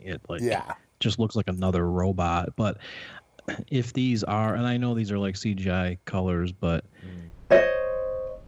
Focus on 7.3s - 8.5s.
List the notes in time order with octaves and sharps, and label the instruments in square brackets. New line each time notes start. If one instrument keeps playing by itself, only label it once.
[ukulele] C5 C#5 D#5